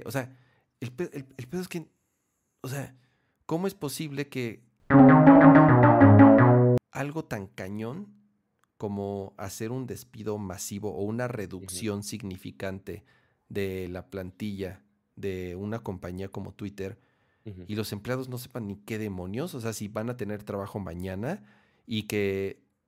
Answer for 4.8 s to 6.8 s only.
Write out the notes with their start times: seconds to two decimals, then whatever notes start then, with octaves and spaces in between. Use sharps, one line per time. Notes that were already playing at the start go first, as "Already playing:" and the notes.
4.90 C#3 C#4
4.99 C4
5.09 D#3
5.27 E3 C#4
5.36 D4
5.41 D#3 C#4
5.55 D#3 D#4
5.68 B2
5.83 A#2 D4
6.01 G#2 C#4
6.19 A2 C#4
6.38 B2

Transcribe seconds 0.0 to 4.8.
O sea, el, el, el pedo es que, o sea, ¿cómo es posible que